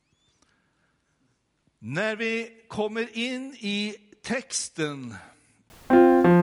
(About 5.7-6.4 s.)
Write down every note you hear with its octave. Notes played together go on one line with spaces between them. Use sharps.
C4 F4
F3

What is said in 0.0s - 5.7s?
När vi kommer in i texten